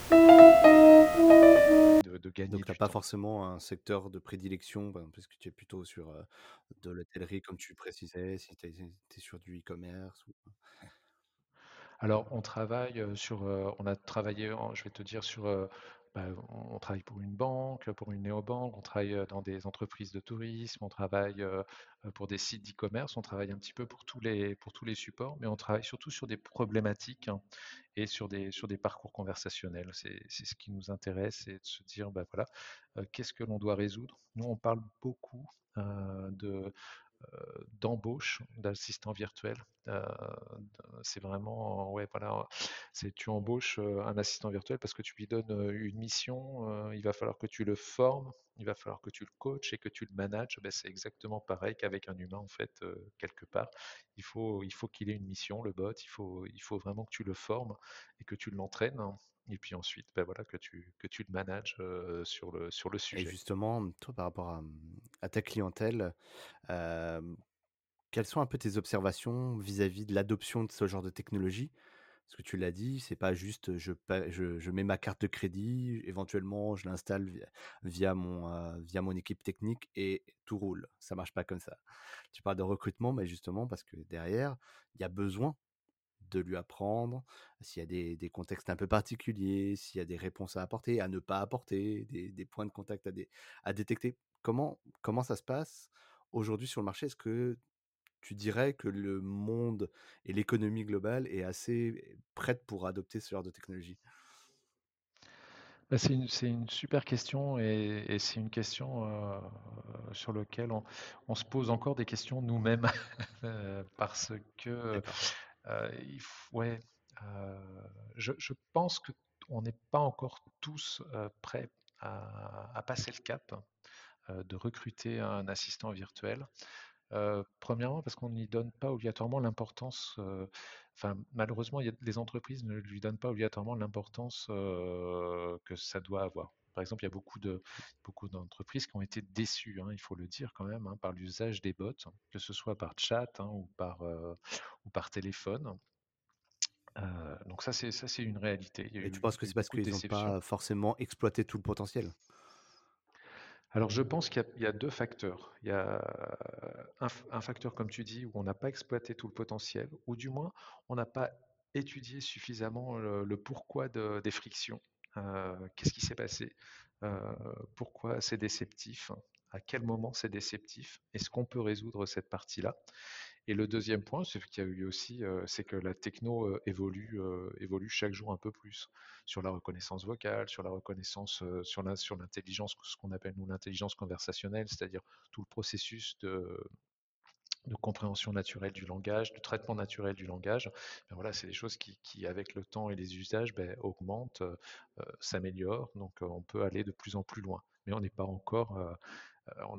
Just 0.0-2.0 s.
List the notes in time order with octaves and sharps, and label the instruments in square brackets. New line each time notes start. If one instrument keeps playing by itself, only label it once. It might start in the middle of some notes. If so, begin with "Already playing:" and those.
[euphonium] E4 [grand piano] E5
[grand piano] F5
E5
[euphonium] D#4 [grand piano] D#5
[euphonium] E4
[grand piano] D#5
D5
D5
[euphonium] D#4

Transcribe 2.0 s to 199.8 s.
de de gagner Donc tu as du pas temps. forcément un secteur de prédilection, ben, parce que tu es plutôt sur, de l'hôtellerie comme tu précisais, si tu es sur du e-commerce ou Alors on travaille, sur, on a travaillé je vais te dire sur, bah, on travaille pour une banque, pour une néobanque, on travaille, heu, dans des entreprises de tourisme, on travaille, heu heu, pour des sites d'e-commerce, on travaille un petit peu pour tous les pour tous les supports, mais on travaille surtout sur des problématiques hein, et sur des parcours conversationnels. C'est ce qui nous intéresse, c'est de se dire, bah, voilà, qu'est-ce que l'on doit résoudre? Nous, on parle beaucoup, de, d'embauche d'assistants virtuels, de c'est vraiment ouais, voilà, c'est tu embauches, heu, un assistant virtuel parce que tu lui donnes, une mission, il va falloir que tu le formes, il va falloir que tu le coaches et que tu le manages. Bah, c'est exactement pareil qu'avec un humain en fait, quelque part. Il faut faut qu'il ait une mission, le bot, il faut il faut vraiment que tu le formes et que tu l'entraînes et puis ensuite, bah, voilà, que tu que tu le manages, sur le sur le Et sujet. justement, toi, par rapport à, mmh, à ta clientèle, quelles sont un peu tes observations vis-à-vis de l'adoption de ce genre de technologie? Parce que tu l'as dit, c'est pas juste, je je je mets ma carte de crédit, éventuellement je l'installe via via mon, via mon équipe technique et tout roule. Ça marche pas comme ça. Tu parles de recrutement, mais justement parce que derrière, il y a besoin de lui apprendre, s'il y a des des contextes un peu particuliers, s'il y a des réponses à apporter, à ne pas apporter, des des points de contact à dé à détecter. Comment comment ça se passe aujourd'hui sur le marché? Est-ce que tu dirais que le monde et l'économie globale est assez prête pour adopter ce genre de technologie? Bah, c'est une c'est une super question et et c'est une question, heu, sur lequel on on se pose encore des questions nous-mêmes, heu, parce que, f ouais, heu, je pense qu'on n'est pas encore tous, heu, prêts à passer le cap, de recruter un assistant virtuel. Premièrement parce qu'on n'y donne pas obligatoirement l'importance, enfin malheureusement les entreprises ne lui donnent pas obligatoirement l'importance, que ça doit avoir. Par exemple, il y a beaucoup de beaucoup d'entreprises qui ont été déçues, hein, il faut le dire quand même, hein, par l'usage des bots, que ce soit par chat, hein, ou par, heu, ou par téléphone. Heu, donc ça c'est ça c'est une réalité. Il y a Et tu penses que c'est parce qu'ils ont déceptions. pas forcément exploité tout le potentiel? Alors je pense qu'il y a il y a 2 facteurs. Il y a un f un facteur comme tu dis où on n'a pas exploité tout le potentiel ou du moins on n'a pas étudié suffisamment le le pourquoi de des frictions. Heu, qu'est-ce qui s'est passé? Heu, pourquoi c'est déceptif? À quel moment c'est déceptif? Est-ce qu'on peut résoudre cette partie-là? Et le deuxième point, c'est qu'il y a eu aussi, heu, c'est que la techno, évolue, évolue chaque jour un peu plus. Sur la reconnaissance vocale, sur la reconnaissance, sur l'intelligence, ce qu'on appelle nous l'intelligence conversationnelle, c'est-à-dire tout le processus de de compréhension naturelle du langage, de traitement naturel du langage. Ben voilà, c'est des choses qui avec le temps et les usages, beh, augmentent, heu, s'améliorent, donc heu, on peut aller de plus en plus loin. Mais on n'est pas encore, heu, on